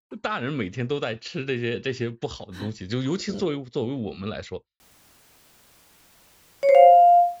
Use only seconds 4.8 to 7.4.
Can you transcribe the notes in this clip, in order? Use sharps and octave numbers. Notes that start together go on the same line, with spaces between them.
C#5
C5
F5